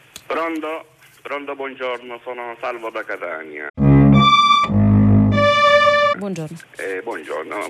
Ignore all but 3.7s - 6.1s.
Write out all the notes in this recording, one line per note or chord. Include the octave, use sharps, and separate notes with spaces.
C#2
D6
G#1
D5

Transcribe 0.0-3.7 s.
Pronto? Pronto, buongiorno, sono Salvo da Catania.